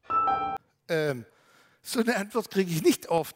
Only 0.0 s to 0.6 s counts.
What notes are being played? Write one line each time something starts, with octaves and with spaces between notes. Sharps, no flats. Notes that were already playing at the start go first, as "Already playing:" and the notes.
E6
G5